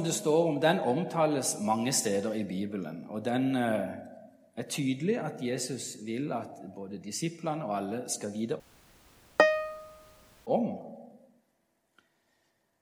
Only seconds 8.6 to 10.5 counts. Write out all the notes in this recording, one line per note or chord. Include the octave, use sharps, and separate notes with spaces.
D#5